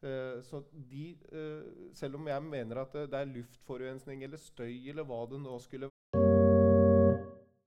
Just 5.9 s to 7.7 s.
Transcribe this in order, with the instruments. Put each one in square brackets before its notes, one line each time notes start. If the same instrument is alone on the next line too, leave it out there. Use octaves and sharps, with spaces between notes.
[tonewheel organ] F#2 C3 G3 A#3 C#5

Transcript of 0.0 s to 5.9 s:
så de, selv om jeg mener at det er luftforurensning eller støy eller hva det nå skulle